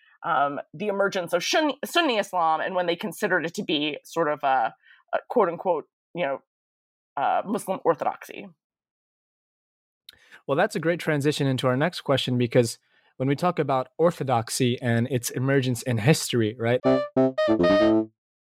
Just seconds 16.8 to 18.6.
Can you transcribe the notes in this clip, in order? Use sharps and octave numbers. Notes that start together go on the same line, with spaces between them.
C3 D5
C3
D#5
A2 D5
F2
D#5
G2
A2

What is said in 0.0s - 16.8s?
um, the emergence of Sunni, Sunni, Islam and when they considered it to be sort of a, a quote unquote, you know, uh, Muslim orthodoxy. Well, that's a great transition into our next question because when we talk about orthodoxy and its emergence in history, right?